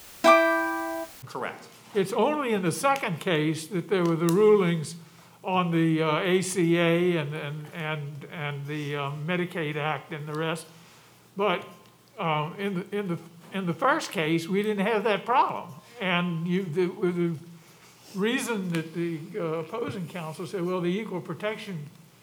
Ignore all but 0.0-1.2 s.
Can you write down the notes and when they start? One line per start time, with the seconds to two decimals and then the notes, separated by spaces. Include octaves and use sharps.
0.24 E4 G5 D6